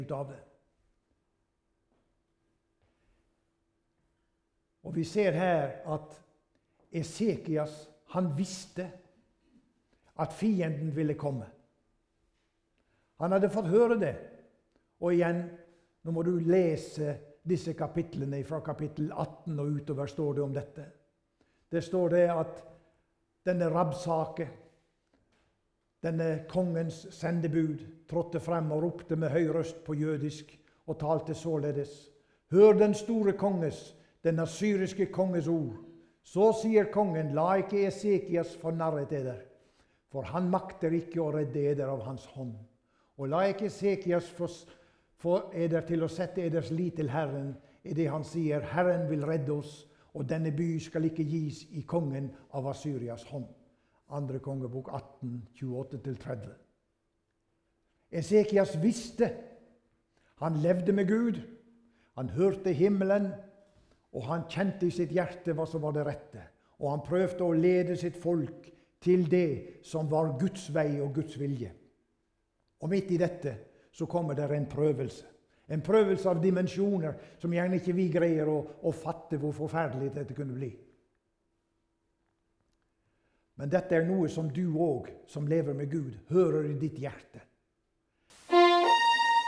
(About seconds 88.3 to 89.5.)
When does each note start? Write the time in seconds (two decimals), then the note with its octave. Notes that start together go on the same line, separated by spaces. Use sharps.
88.52 F4
88.88 A#5